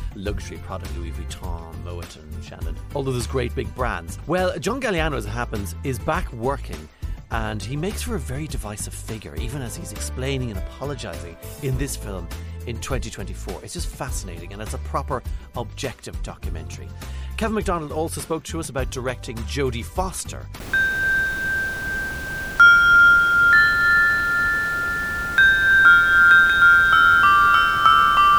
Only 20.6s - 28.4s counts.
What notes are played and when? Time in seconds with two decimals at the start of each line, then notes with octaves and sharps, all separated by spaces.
20.73 G6
22.60 F6
23.53 A6
25.38 G6
25.85 F6
26.31 G6
26.50 G6
26.62 F6
26.93 E6
27.23 D6
27.54 E6
27.86 E6
28.17 D6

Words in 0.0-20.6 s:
luxury product, Louis Vuitton, Moet and Chanel, all of those great big brands. Well, John Galliano, as it happens, is back working and he makes for a very divisive figure, even as he's explaining and apologising in this film in 2024. It's just fascinating and it's a proper objective documentary. Kevin Macdonald also spoke to us about directing Jodie Foster.